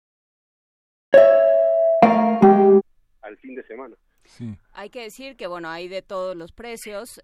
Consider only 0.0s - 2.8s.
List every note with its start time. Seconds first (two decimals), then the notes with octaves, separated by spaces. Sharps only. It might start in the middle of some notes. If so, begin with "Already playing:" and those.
1.14 C#5 E5
2.02 A3 A#4 F5
2.42 G#3 G4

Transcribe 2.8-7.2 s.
al fin de semana. Hay que decir que, bueno, hay de todos los precios.